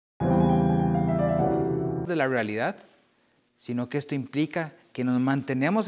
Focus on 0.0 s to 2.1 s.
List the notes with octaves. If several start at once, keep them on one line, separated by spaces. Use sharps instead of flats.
E2 C#3 E3 G3 C4 G#5
G5
G#5
G5
G5
G#5
G5
F5
E5
D5
E5
D2 C3 E3 A3 C#4 F#5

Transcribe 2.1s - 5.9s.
de la realidad, sino que esto implica que nos mantenemos